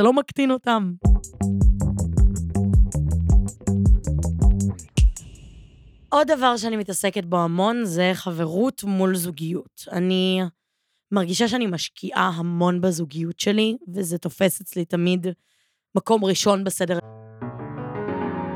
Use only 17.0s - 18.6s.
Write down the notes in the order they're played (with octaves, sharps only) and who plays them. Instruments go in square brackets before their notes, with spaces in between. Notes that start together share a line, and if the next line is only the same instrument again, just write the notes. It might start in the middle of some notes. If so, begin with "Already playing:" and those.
Already playing: [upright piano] A2
B1 B2
D2 D3
B2 B3
G#2 G#3
F#2 F#3
E2 E3
F#3